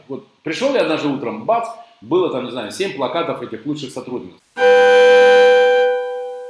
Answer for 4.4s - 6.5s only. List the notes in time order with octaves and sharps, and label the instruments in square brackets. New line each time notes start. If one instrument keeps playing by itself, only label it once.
[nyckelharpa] B4 G5